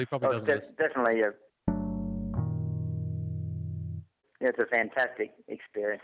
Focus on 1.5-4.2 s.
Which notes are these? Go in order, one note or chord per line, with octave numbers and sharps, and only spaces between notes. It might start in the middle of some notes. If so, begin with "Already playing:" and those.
G1 F#3 A3 D4
F#2 A#2 D#3